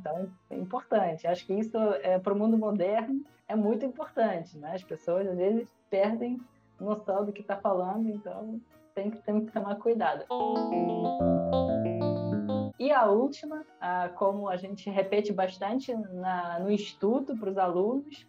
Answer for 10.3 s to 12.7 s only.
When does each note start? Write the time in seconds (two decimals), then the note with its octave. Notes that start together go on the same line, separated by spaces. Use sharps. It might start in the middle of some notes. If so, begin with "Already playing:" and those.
Already playing: B3 A5
10.40 A3 G#5
10.56 E4
10.72 F3 F5
10.89 A3
11.04 C4 F5
11.19 F2 D5
11.26 E5
11.37 F2
11.47 D5
11.53 C4
11.68 A2 E5
11.85 F3
12.01 D4
12.16 D4
12.32 G#2
12.49 C4